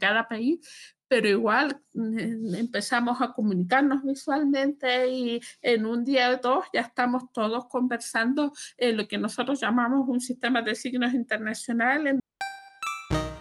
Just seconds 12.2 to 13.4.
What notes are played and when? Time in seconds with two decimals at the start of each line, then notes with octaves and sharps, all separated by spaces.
12.41 G5
12.83 D6 E6
13.10 B1 D#3 D#5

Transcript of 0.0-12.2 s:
cada país, pero igual mm, empezamos a comunicarnos visualmente y en un día o dos ya estamos todos conversando en lo que nosotros llamamos un sistema de signos internacional en